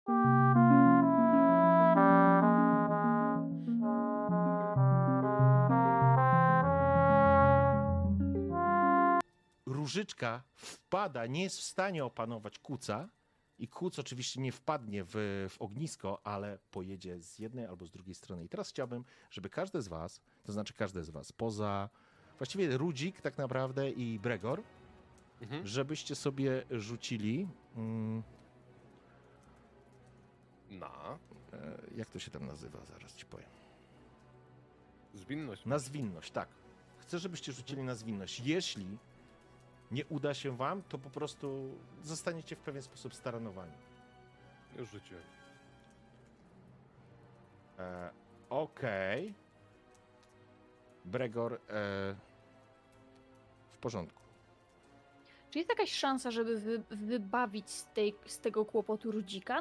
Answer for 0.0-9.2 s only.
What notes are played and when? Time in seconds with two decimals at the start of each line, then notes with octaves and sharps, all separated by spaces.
0.08 A#3 G4
0.24 C3
0.40 C3
0.55 A#3 F4
0.70 C#4
0.86 F3
1.02 F3 E4
1.18 A#3
1.33 C#4
1.49 F3
1.64 F3
1.80 A#3
1.95 G3 C#4
2.10 F3
2.27 F3
2.42 G#3 A#3
2.58 C#4
2.73 E3
2.88 E3 G#3
3.04 A#3
3.21 C#4
3.35 E3
3.51 E3
3.67 A#3
3.82 G#3 C#4
3.98 E3
4.14 E3
4.29 F3 G#3
4.46 C4
4.60 G4
4.76 C3 G3
4.92 F3
5.08 C4
5.22 G#3 G4
5.39 C3
5.54 F3
5.69 A#3 C4
5.85 G4
6.02 C3
6.17 C3 C4
6.33 E3
6.48 G#3
6.63 F2 C#4
6.78 C3
6.95 E3
7.10 G#3
7.25 F2
7.41 C3
7.57 E3
7.73 G#3
7.88 F2
8.04 G3
8.20 C#4
8.35 G4
8.50 E3 F4
8.67 G3
8.82 C#4
8.98 G4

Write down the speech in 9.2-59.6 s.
Różyczka wpada, nie jest w stanie opanować kuca, i kuc oczywiście nie wpadnie w, w ognisko, ale pojedzie z jednej albo z drugiej strony. I teraz chciałbym, żeby każdy z was, to znaczy każdy z was, poza właściwie Rudzik tak naprawdę i Bregor, Mhm. żebyście sobie rzucili, mm, Na e, jak to się tam nazywa, zaraz ci powiem. zwinność. Na zwinność, tak. Chcę, żebyście rzucili na zwinność. Jeśli nie uda się wam, to po prostu zostaniecie w pewien sposób staranowani. Już rzuciłem. E, Okej. Bregor, e, w porządku. Czy jest jakaś szansa, żeby wy, wybawić z, tej, z tego kłopotu Rudzika?